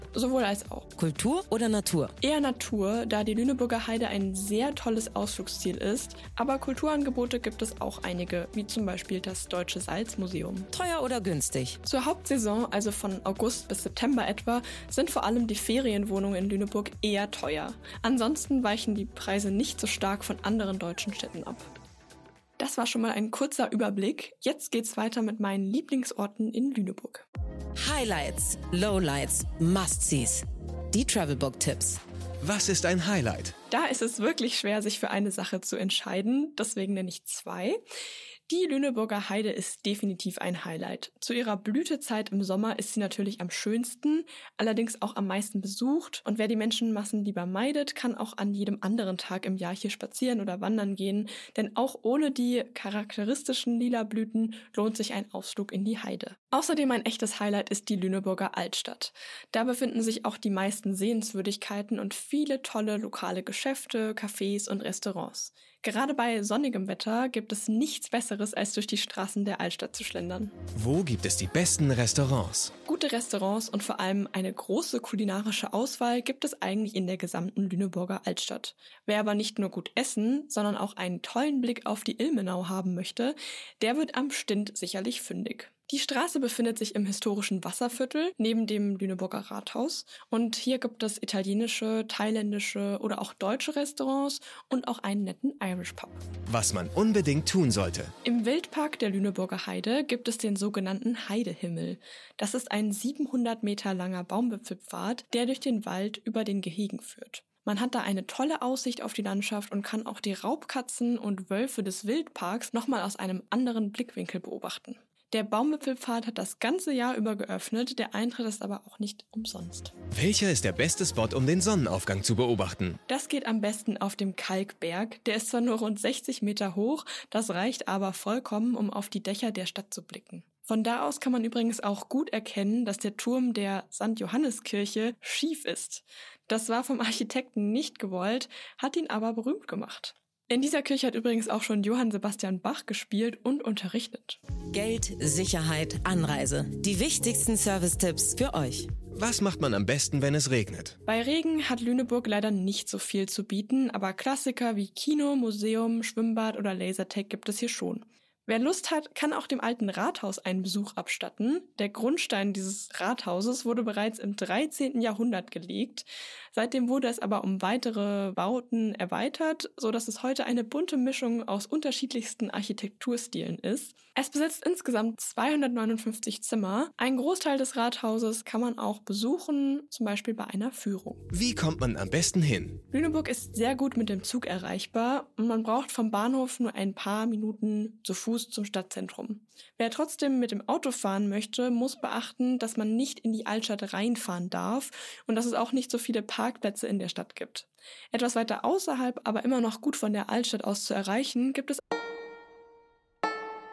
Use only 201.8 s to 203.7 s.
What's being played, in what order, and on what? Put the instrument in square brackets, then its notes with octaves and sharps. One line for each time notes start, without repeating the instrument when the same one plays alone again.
[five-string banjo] A#4
A4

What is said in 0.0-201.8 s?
Sowohl als auch. Kultur oder Natur? Eher Natur, da die Lüneburger Heide ein sehr tolles Ausflugsziel ist. Aber Kulturangebote gibt es auch einige, wie zum Beispiel das Deutsche Salzmuseum. Teuer oder günstig? Zur Hauptsaison, also von August bis September etwa, sind vor allem die Ferienwohnungen in Lüneburg eher teuer. Ansonsten weichen die Preise nicht so stark von anderen deutschen Städten ab. Das war schon mal ein kurzer Überblick. Jetzt geht's weiter mit meinen Lieblingsorten in Lüneburg. Highlights, Lowlights, Must-Sees. Die Travelbook-Tipps. Was ist ein Highlight? Da ist es wirklich schwer, sich für eine Sache zu entscheiden. Deswegen nenne ich zwei. Die Lüneburger Heide ist definitiv ein Highlight. Zu ihrer Blütezeit im Sommer ist sie natürlich am schönsten, allerdings auch am meisten besucht. Und wer die Menschenmassen lieber meidet, kann auch an jedem anderen Tag im Jahr hier spazieren oder wandern gehen. Denn auch ohne die charakteristischen lila Blüten lohnt sich ein Ausflug in die Heide. Außerdem ein echtes Highlight ist die Lüneburger Altstadt. Da befinden sich auch die meisten Sehenswürdigkeiten und viele tolle lokale Geschäfte, Cafés und Restaurants. Gerade bei sonnigem Wetter gibt es nichts Besseres, als durch die Straßen der Altstadt zu schlendern. Wo gibt es die besten Restaurants? Gute Restaurants und vor allem eine große kulinarische Auswahl gibt es eigentlich in der gesamten Lüneburger Altstadt. Wer aber nicht nur gut essen, sondern auch einen tollen Blick auf die Ilmenau haben möchte, der wird am Stint sicherlich fündig. Die Straße befindet sich im historischen Wasserviertel neben dem Lüneburger Rathaus und hier gibt es italienische, thailändische oder auch deutsche Restaurants und auch einen netten Irish Pub. Was man unbedingt tun sollte. Im Wildpark der Lüneburger Heide gibt es den sogenannten Heidehimmel. Das ist ein 700 Meter langer Baumwipfelpfad, der durch den Wald über den Gehegen führt. Man hat da eine tolle Aussicht auf die Landschaft und kann auch die Raubkatzen und Wölfe des Wildparks nochmal aus einem anderen Blickwinkel beobachten. Der Baumwipfelpfad hat das ganze Jahr über geöffnet, der Eintritt ist aber auch nicht umsonst. Welcher ist der beste Spot, um den Sonnenaufgang zu beobachten? Das geht am besten auf dem Kalkberg. Der ist zwar nur rund 60 Meter hoch, das reicht aber vollkommen, um auf die Dächer der Stadt zu blicken. Von da aus kann man übrigens auch gut erkennen, dass der Turm der St. Johanneskirche schief ist. Das war vom Architekten nicht gewollt, hat ihn aber berühmt gemacht. In dieser Kirche hat übrigens auch schon Johann Sebastian Bach gespielt und unterrichtet. Geld, Sicherheit, Anreise. Die wichtigsten Service-Tipps für euch. Was macht man am besten, wenn es regnet? Bei Regen hat Lüneburg leider nicht so viel zu bieten, aber Klassiker wie Kino, Museum, Schwimmbad oder Lasertag gibt es hier schon. Wer Lust hat, kann auch dem alten Rathaus einen Besuch abstatten. Der Grundstein dieses Rathauses wurde bereits im 13. Jahrhundert gelegt. Seitdem wurde es aber um weitere Bauten erweitert, so dass es heute eine bunte Mischung aus unterschiedlichsten Architekturstilen ist. Es besitzt insgesamt 259 Zimmer. Ein Großteil des Rathauses kann man auch besuchen, zum Beispiel bei einer Führung. Wie kommt man am besten hin? Lüneburg ist sehr gut mit dem Zug erreichbar und man braucht vom Bahnhof nur ein paar Minuten zu Fuß Fuß zum Stadtzentrum. Wer trotzdem mit dem Auto fahren möchte, muss beachten, dass man nicht in die Altstadt reinfahren darf und dass es auch nicht so viele Parkplätze in der Stadt gibt. Etwas weiter außerhalb, aber immer noch gut von der Altstadt aus zu erreichen, gibt es